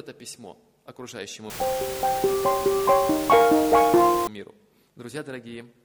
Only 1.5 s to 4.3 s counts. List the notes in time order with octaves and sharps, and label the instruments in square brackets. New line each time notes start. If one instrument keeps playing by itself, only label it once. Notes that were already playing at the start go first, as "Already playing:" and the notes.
[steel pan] C5 G5
G4
C5 G5
G4
C#5 G5 C6
G4
C#5 G5 C6
D#4
A#4 F5 G#5 C#6
D#4
A#4 F5 G#5 C#6
F4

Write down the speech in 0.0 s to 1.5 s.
это письмо, окружающему